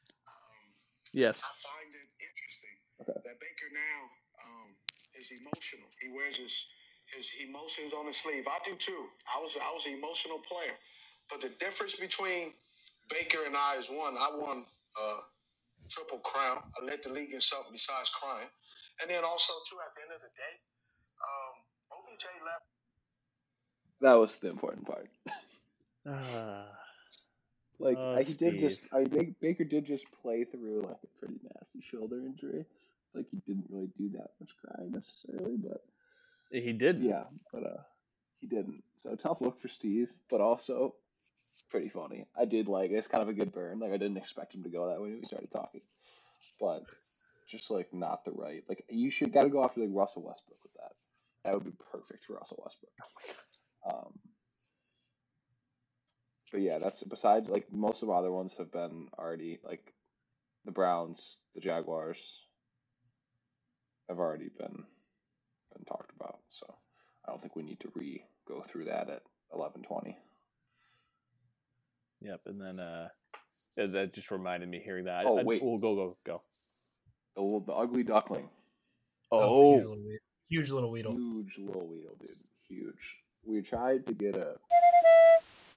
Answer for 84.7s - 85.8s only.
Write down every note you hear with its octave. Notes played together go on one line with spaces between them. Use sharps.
F5
F5
F5
E5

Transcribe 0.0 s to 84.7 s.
um, Yes. I find it interesting Okay. that Baker now um, is emotional. He wears his his emotions on his sleeve. I do too. I was I was an emotional player, but the difference between Baker and I is one. I won a triple crown. I led the league in something besides crying, and then also too at the end of the day, um, OBJ left. That was the important part. Ah, Like Oh, I, he did just Steve. I think Baker did just play through like a pretty nasty shoulder injury. Like he didn't really do that much crying necessarily, but he did. yeah, but uh he didn't. So tough look for Steve, but also pretty funny. I did like it's kind of a good burn. Like I didn't expect him to go that way when we started talking. But just like not the right like you should gotta go after like Russell Westbrook with that. That would be perfect for Russell Westbrook. Um but yeah, that's besides like most of the other ones have been already like the Browns, the Jaguars have already been been talked about. So I don't think we need to re go through that at eleven twenty. Yep. And then uh, that just reminded me hearing that. Oh, I, wait. We'll go go go. The little- the ugly duckling, huge Oh, huge little Weedle. huge little Weedle, dude, huge. We tried to get a.